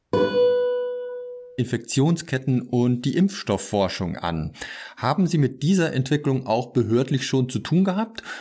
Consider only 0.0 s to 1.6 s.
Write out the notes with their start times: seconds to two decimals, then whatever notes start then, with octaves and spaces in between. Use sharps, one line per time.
0.13 B4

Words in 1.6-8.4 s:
Infektionsketten und die Impfstoffforschung an. Haben Sie mit dieser Entwicklung auch behördlich schon zu tun gehabt?